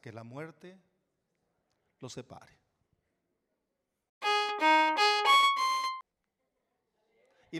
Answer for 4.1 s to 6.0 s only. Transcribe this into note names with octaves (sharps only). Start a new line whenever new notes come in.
G#4
D#4
G#4
C#6
C6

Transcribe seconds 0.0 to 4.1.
que la muerte lo separe.